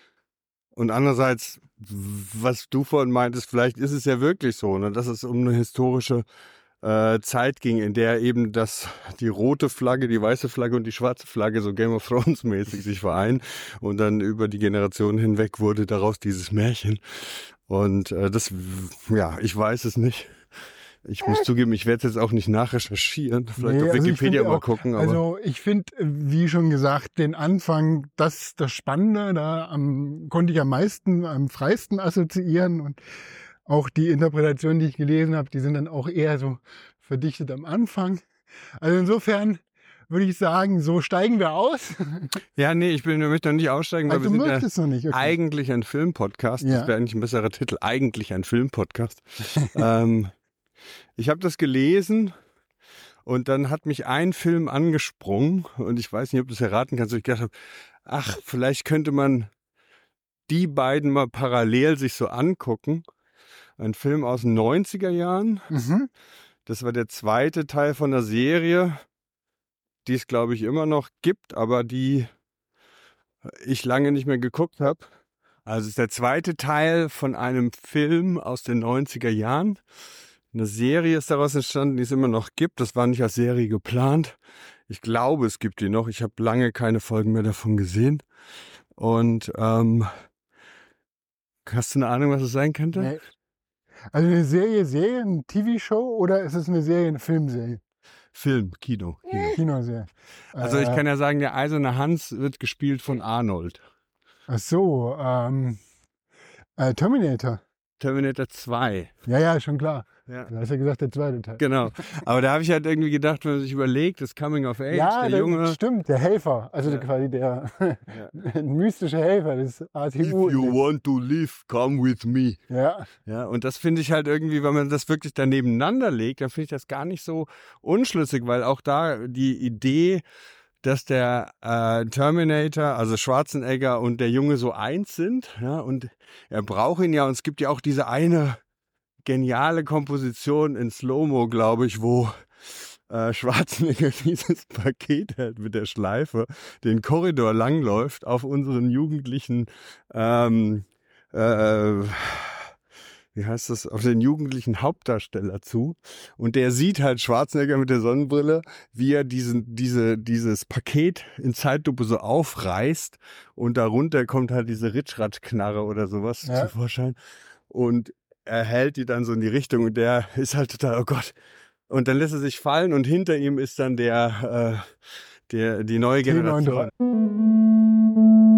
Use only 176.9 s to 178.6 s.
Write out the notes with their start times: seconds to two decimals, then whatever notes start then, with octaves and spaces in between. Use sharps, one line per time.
177.00 B3
177.13 A3
177.25 G#3
177.38 A3
178.16 A3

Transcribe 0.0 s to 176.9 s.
und andererseits, was du vorhin meintest, vielleicht ist es ja wirklich so, ne, dass es um eine historische äh, Zeit ging, in der eben das, die rote Flagge, die weiße Flagge und die schwarze Flagge so Game of Thrones mäßig sich vereinen und dann über die Generationen hinweg wurde daraus dieses Märchen. Und äh, das, ja, ich weiß es nicht. Ich muss zugeben, ich werde jetzt auch nicht nachrecherchieren, vielleicht Nee, auf also Wikipedia finde mal auch- gucken, aber Also ich finde, wie schon gesagt, den Anfang, das das Spannende, da am, konnte ich am meisten, am freisten assoziieren und auch die Interpretationen, die ich gelesen habe, die sind dann auch eher so verdichtet am Anfang. Also insofern würde ich sagen, so steigen wir aus. ja, nee, ich will ich möchte noch nicht aussteigen, weil Also du wir sind ja nicht. Okay. eigentlich ein Filmpodcast. Ja. Das wäre eigentlich ein besserer Titel. Eigentlich ein Filmpodcast. ähm, ich habe das gelesen und dann hat mich ein Film angesprungen und ich weiß nicht, ob du es erraten kannst. Ich gedacht habe, ach, vielleicht könnte man die beiden mal parallel sich so angucken. Ein Film aus den 90er Jahren. Mhm. Das war der zweite Teil von der Serie, die es, glaube ich, immer noch gibt, aber die ich lange nicht mehr geguckt habe. Also es ist der zweite Teil von einem Film aus den 90er Jahren. Eine Serie ist daraus entstanden, die es immer noch gibt. Das war nicht als Serie geplant. Ich glaube, es gibt die noch. Ich habe lange keine Folgen mehr davon gesehen. Und ähm, hast du eine Ahnung, was es sein könnte? Nee. Also eine Serie, Serie, eine TV-Show oder ist es eine Serie, eine Filmserie? Film, Kino. Kino. Kinoserie. Also ich Äh, kann ja sagen, der eiserne Hans wird gespielt von Arnold. Ach so, ähm, äh, Terminator. Terminator 2. Ja, ja, schon klar. Ja. Du hast ja gesagt, der zweite Teil. Genau. Aber da habe ich halt irgendwie gedacht, wenn man sich überlegt, das Coming of Age, ja, der das Junge. stimmt, der Helfer. Also Ja. quasi der Ja. mystische Helfer des If ATU. you want to live, come with me. Ja, Ja, und das finde ich halt irgendwie, wenn man das wirklich da nebeneinander legt, dann finde ich das gar nicht so unschlüssig, weil auch da die Idee, dass der äh, Terminator, also Schwarzenegger und der Junge so eins sind, ja, und er braucht ihn ja, und es gibt ja auch diese eine geniale Komposition in Slow-Mo, glaube ich, wo äh, Schwarzenegger dieses Paket hält mit der Schleife, den Korridor langläuft auf unseren jugendlichen ähm, äh, wie heißt das, auf den jugendlichen Hauptdarsteller zu. Und der sieht halt Schwarzenegger mit der Sonnenbrille, wie er diesen, diese, dieses Paket in Zeitlupe so aufreißt und darunter kommt halt diese Ritschrad-Knarre oder sowas Ja. zum Vorschein. Und er hält die dann so in die Richtung und der ist halt total, oh Gott. Und dann lässt er sich fallen und hinter ihm ist dann der, äh, der, die neue Generation.